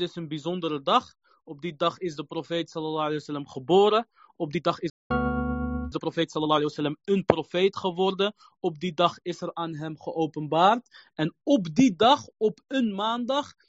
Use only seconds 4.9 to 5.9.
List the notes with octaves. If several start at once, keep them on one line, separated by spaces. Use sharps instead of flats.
D2 B3 C#6 F6